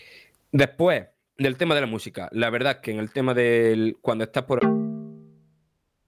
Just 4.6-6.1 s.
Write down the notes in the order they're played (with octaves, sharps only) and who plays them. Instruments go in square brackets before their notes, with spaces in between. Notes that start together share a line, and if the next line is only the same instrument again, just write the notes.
[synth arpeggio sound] D#3 A3 G4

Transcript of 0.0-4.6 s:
Después del tema de la música, la verdad que en el tema del cuando estás por